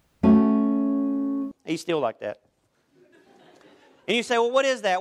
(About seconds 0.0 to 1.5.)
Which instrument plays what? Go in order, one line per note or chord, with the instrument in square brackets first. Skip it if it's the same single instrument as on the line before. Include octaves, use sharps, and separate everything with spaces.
[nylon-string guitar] A3 C#4 F#4 G#5